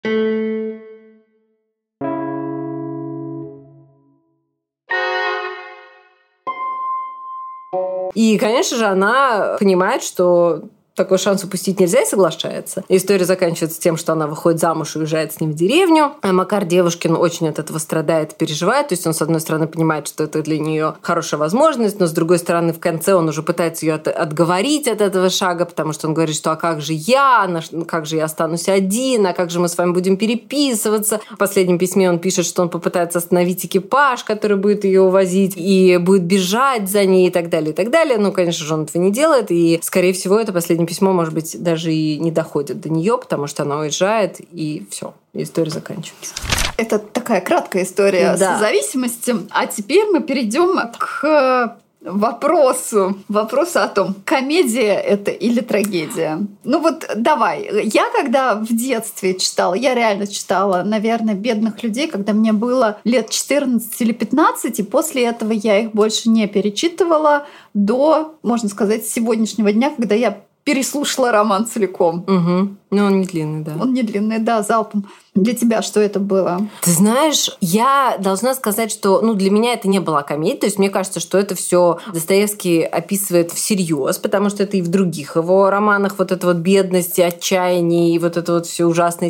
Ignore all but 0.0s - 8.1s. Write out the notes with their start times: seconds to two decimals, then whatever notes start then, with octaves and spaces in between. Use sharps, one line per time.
0.05 A3
2.01 C#3 E4
4.91 F#4 G#4 C5 A#5
6.47 C6
7.73 F#3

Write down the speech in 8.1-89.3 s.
И, конечно же, она понимает, что такой шанс упустить нельзя и соглашается. История заканчивается тем, что она выходит замуж и уезжает с ним в деревню. А Макар Девушкин очень от этого страдает переживает. То есть он, с одной стороны, понимает, что это для нее хорошая возможность, но с другой стороны, в конце он уже пытается ее от, отговорить от этого шага, потому что он говорит, что а как же я, как же я останусь один, а как же мы с вами будем переписываться. В последнем письме он пишет, что он попытается остановить экипаж, который будет ее увозить, и будет бежать за ней и так далее, и так далее. Ну, конечно же, он этого не делает, и, скорее всего, это последний письмо, может быть, даже и не доходит до нее, потому что она уезжает, и все, история заканчивается. Это такая краткая история да. зависимости. А теперь мы перейдем к вопросу, вопросу о том, комедия это или трагедия. Ну вот давай, я когда в детстве читала, я реально читала, наверное, бедных людей, когда мне было лет 14 или 15, и после этого я их больше не перечитывала до, можно сказать, сегодняшнего дня, когда я переслушала роман целиком. Угу. Ну, он не длинный, да. Он не длинный, да, залпом. Для тебя что это было? Ты знаешь, я должна сказать, что ну, для меня это не была комедия. То есть мне кажется, что это все Достоевский описывает всерьез, потому что это и в других его романах вот эта вот бедность, и отчаяние, и вот это вот все ужасные